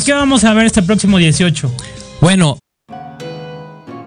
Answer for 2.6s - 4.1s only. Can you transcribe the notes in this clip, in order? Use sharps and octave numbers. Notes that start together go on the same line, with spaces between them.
D#2 C#3 F#5
D#3 G#3 E4 B4
A#2 C#4 F4 F#4 C#5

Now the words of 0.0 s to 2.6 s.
qué vamos a ver este próximo 18? Bueno,